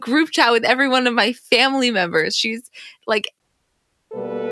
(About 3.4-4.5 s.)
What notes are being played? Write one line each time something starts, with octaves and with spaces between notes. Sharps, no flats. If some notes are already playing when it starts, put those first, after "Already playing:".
B2 G3 A#3 A4 B4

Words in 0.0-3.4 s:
group chat with every one of my family members. She's like